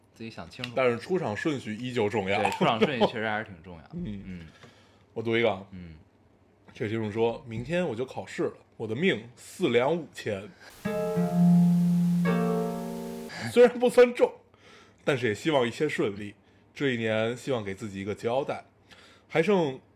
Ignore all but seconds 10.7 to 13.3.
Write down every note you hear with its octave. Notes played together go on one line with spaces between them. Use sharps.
G#3 A4
F3
A#3 G4 A4 A#4 C#5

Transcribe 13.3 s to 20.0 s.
虽然不算重，但是也希望一切顺利。这一年希望给自己一个交代，还剩